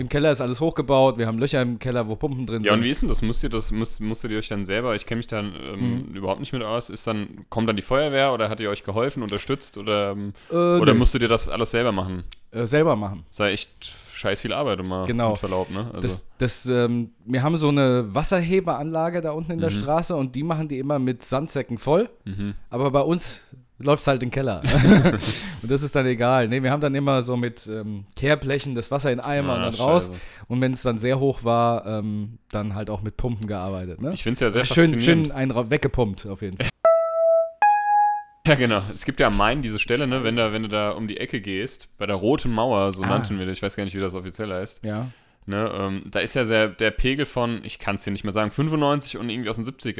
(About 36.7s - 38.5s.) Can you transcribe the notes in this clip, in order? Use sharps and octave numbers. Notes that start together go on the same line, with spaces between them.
E5
G#5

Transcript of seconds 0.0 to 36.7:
Im Keller ist alles hochgebaut, wir haben Löcher im Keller, wo Pumpen drin Ja, und sind. wie ist denn das? Müsst ihr das, müsst, musstet ihr euch dann selber, ich kenne mich dann ähm, Mhm. überhaupt nicht mit aus, ist dann, kommt dann die Feuerwehr oder hat ihr euch geholfen, unterstützt oder, ähm, Äh, oder nö. musstet ihr das alles selber machen? äh, selber machen. Sei echt scheiß viel Arbeit, mal Genau. mit Verlaub, ne? Also, Das, das, ähm, wir haben so eine Wasserheberanlage da unten in der Mhm. Straße und die machen die immer mit Sandsäcken voll. mhm. Aber bei uns läuft es halt in den Keller. und das ist dann egal. Nee, wir haben dann immer so mit ähm, Kehrblechen das Wasser in Eimer und Ah, dann raus. scheiße. Und wenn es dann sehr hoch war, ähm, dann halt auch mit Pumpen gearbeitet. Ne? Ich finde es ja sehr schön, schön einen weggepumpt auf jeden Fall.